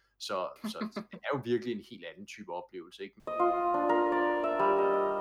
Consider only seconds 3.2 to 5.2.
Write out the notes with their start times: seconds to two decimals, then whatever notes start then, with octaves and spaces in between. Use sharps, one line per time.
3.27 D#5
3.40 F4
3.74 D4
3.89 A#4
4.12 D5
4.44 E5
4.59 G3
4.78 D#5
4.94 D#5